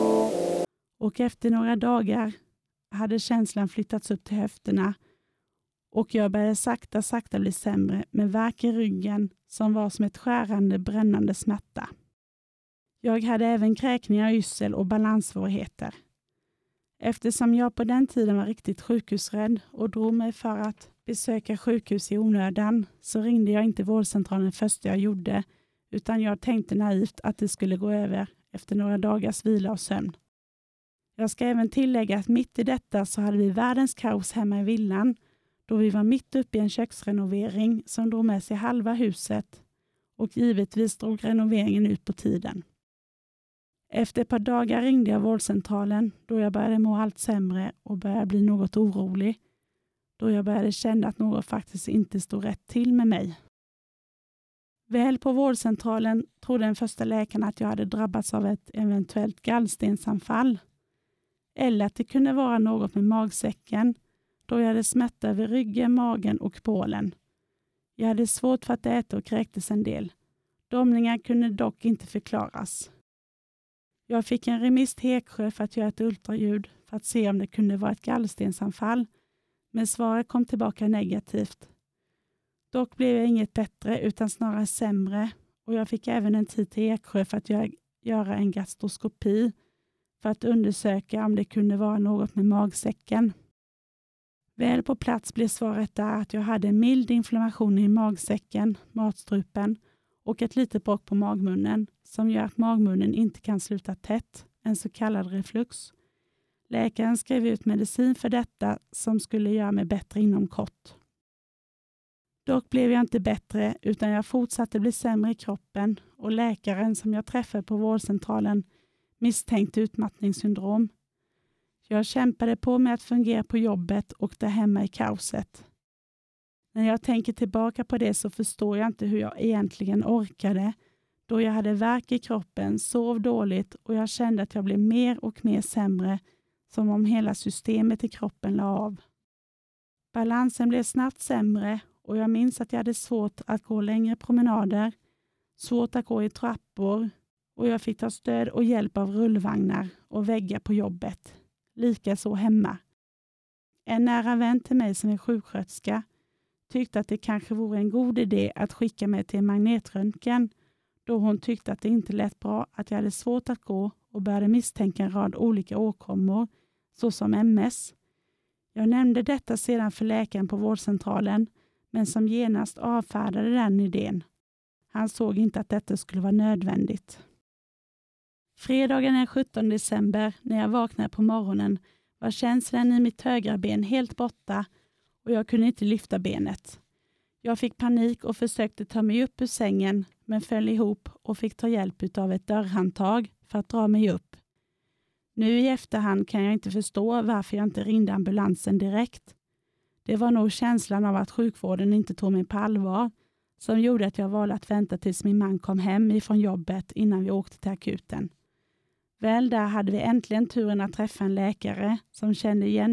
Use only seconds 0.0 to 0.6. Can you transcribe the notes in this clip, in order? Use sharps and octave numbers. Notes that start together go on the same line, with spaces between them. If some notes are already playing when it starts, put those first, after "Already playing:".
Already playing: F2 D3 A3 E4
A1 G2 F3